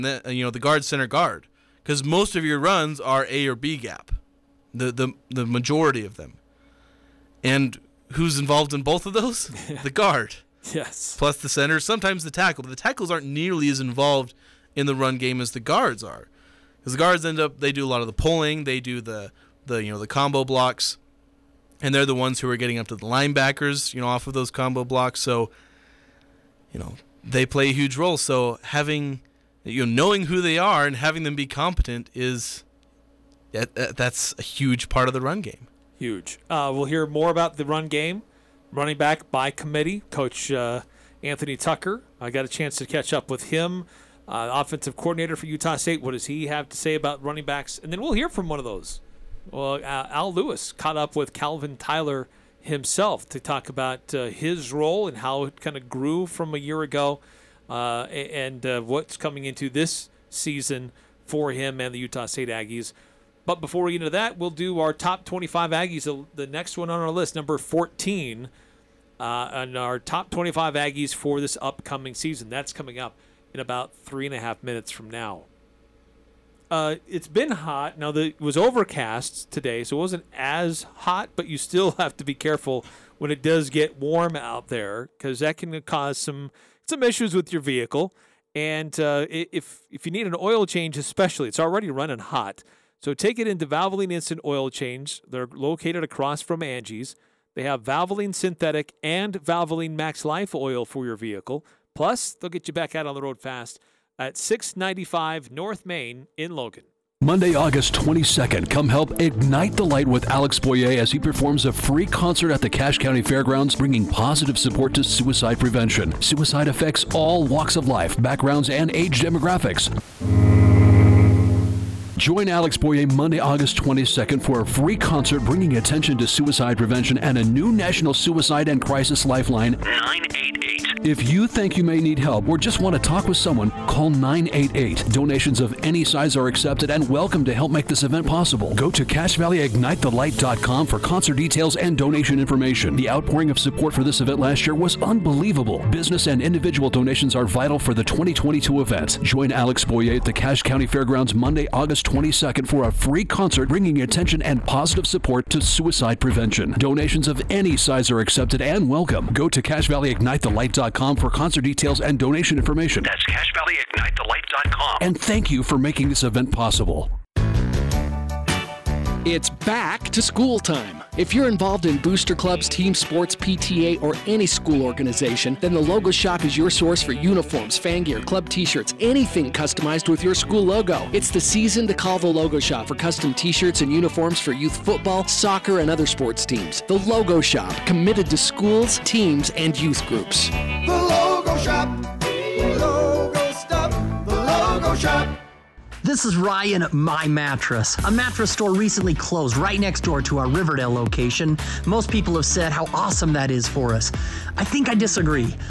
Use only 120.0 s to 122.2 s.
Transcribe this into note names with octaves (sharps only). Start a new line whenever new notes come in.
F2 G#2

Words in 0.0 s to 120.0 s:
That you know the guard center guard because most of your runs are A or B gap, the the the majority of them. And who's involved in both of those? the guard Yes. plus the center, sometimes the tackle. But the tackles aren't nearly as involved in the run game as the guards are, because the guards end up they do a lot of the pulling, they do the the you know the combo blocks, and they're the ones who are getting up to the linebackers, you know, off of those combo blocks. So, you know, they play a huge role. So having you know knowing who they are and having them be competent is that, that- that's a huge part of the run game. Huge. Uh, we'll hear more about the run game, running back by committee. Coach uh, Anthony Tucker. I got a chance to catch up with him, uh, offensive coordinator for Utah State. What does he have to say about running backs? And then we'll hear from one of those. Well, uh, Al Lewis caught up with Calvin Tyler himself to talk about uh, his role and how it kind of grew from a year ago, uh, and uh, what's coming into this season for him and the Utah State Aggies. But before we get into that, we'll do our top 25 Aggies. The- next one on our list, number 14, uh, and our top 25 Aggies for this upcoming season. That's coming up in about three and a half minutes from now. Uh, it's been hot. Now, the, it was overcast today, so it wasn't as hot, but you still have to be careful when it does get warm out there because that can cause some some issues with your vehicle. And uh, if if you need an oil change, especially, it's already running hot. So take it into Valvoline Instant Oil Change. They're located across from Angie's. They have Valvoline Synthetic and Valvoline Max Life Oil for your vehicle. Plus, they'll get you back out on the road fast at 695 North Main in Logan. Monday, August 22nd, come help ignite the light with Alex Boyé as he performs a free concert at the Cache County Fairgrounds, bringing positive support to suicide prevention. Suicide affects all walks of life, backgrounds, and age demographics.